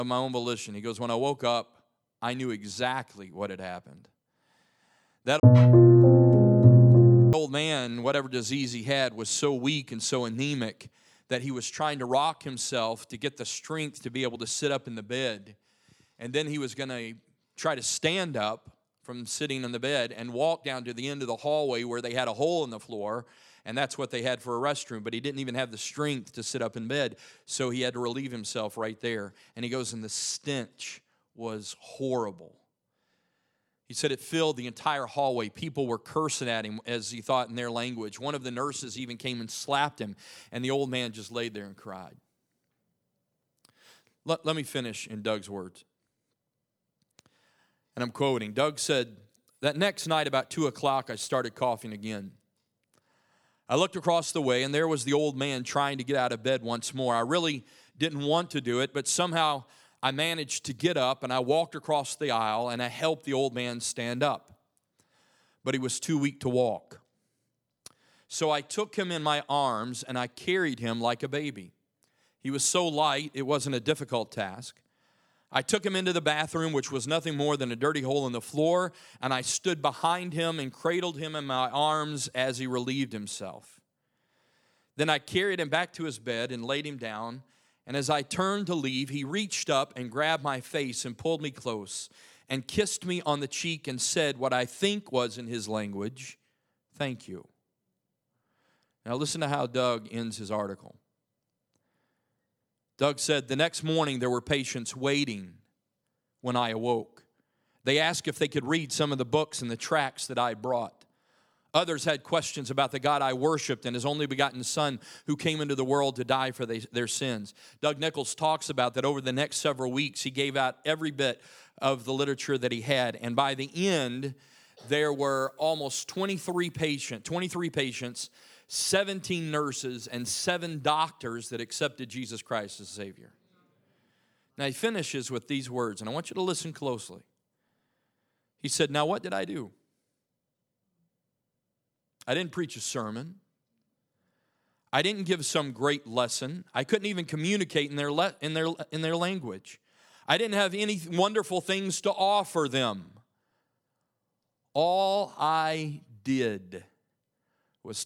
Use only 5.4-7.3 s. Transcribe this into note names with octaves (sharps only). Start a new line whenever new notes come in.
B2
F4
C4
G#3
B2
F4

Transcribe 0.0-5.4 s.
of my own volition. He goes, when I woke up, I knew exactly what had happened. That